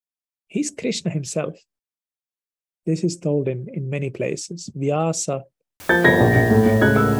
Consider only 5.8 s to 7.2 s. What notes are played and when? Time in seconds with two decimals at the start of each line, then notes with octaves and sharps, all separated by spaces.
5.89 F3 G6 A6
6.04 G1 G#6 A#6
6.20 A#1
6.35 A#1
6.50 A2
6.66 A2
6.81 C#2 F#6 G#6
6.96 E6 F#6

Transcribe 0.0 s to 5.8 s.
He's Krishna himself. This is told in, in many places. Vyasa